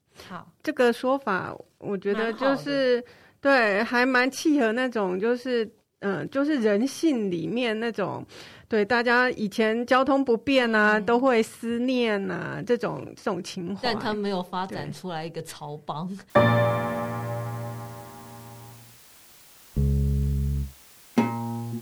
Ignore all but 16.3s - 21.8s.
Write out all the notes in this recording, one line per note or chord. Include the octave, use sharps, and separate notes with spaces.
F1 A#2 D5 A6
C#2
A#2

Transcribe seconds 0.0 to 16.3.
好，这个说法我觉得就是对，还蛮契合那种，就是嗯，就是人性里面那种，对，大家以前交通不便啊，都会思念啊，这种这种情怀，但他没有发展出来一个潮帮，